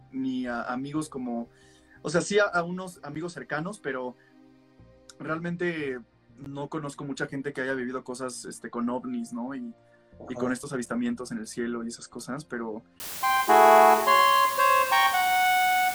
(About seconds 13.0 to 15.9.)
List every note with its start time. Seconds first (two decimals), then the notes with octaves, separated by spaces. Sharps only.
13.23 G5 C6
13.48 A3 E4 F#4 G#4
14.07 C#5 C6
14.58 C5 C#5
14.92 G5 A#5 C#6
15.13 F#5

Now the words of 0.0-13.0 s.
ni a amigos como, o sea, sí a, a unos amigos cercanos, pero realmente no conozco mucha gente que haya vivido cosas este, con ovnis, ¿no? Y, y con estos avistamientos en el cielo y esas cosas, pero,